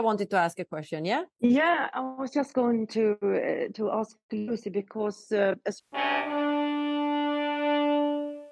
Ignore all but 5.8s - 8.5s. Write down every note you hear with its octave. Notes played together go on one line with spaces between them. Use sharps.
D2 C3 C#4 D4
D4